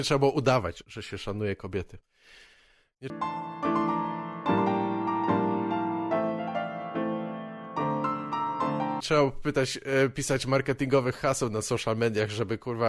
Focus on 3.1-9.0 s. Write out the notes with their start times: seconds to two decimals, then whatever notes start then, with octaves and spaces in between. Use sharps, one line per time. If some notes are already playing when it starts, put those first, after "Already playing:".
Already playing: E3 A3 D4
3.21 A5 C6
3.63 E3 A3 D4 D6
3.75 C6
3.88 A#5 D6
4.46 A2 G3 A#3 D4 A5 C6
4.58 C6
4.66 G5 A#5
5.07 A#5 D6
5.24 A#5
5.28 A2 G3 A#3 D4 A5 C6
5.71 F5 A5
6.11 E3 A3 C4 E5 G5
6.39 F5
6.47 G5
6.55 D5 F5
6.94 E3 A3 C4
7.76 D3 A3 C4 A#5 D6
8.04 C6 E6
8.32 A#5 D6
8.60 D3 A3 C4 A5 C6
8.80 G5 A#5